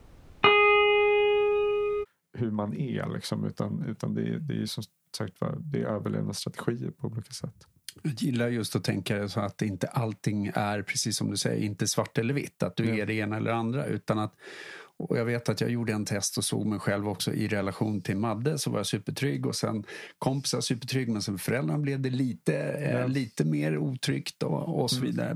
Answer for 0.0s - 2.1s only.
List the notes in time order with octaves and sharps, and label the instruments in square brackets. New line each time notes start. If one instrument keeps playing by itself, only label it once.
[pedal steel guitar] G#4 D#6